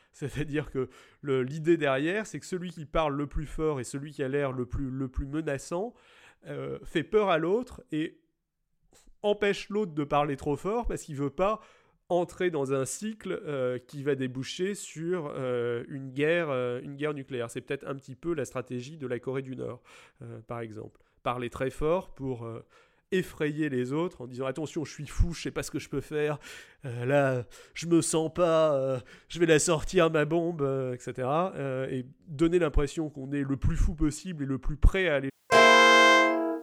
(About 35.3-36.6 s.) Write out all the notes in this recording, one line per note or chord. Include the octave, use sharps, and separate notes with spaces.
A#3 E4 G#4 C5